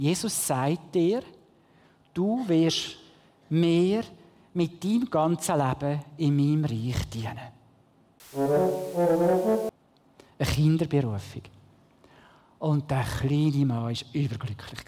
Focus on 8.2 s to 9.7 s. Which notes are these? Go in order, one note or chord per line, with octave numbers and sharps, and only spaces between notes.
C#3
D3
F#3
F3
E3
F3
F#3
A3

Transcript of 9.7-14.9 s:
Eine Kinderberufung. Und der kleine Mann war überglücklich.